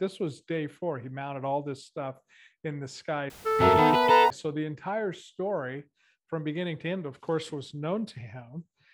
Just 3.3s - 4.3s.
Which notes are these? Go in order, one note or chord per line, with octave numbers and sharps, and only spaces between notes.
A4
F2 F#3 A#4 E5 A5
D#3 B3
B4
A4 B4 A#5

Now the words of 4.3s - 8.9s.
So the entire story from beginning to end of course was known to him